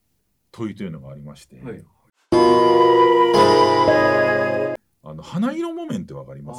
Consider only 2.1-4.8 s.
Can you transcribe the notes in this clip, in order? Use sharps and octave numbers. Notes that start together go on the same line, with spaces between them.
B2 F4 A#4 B5
G#2 C3 G#3
G#4 C#5 D#5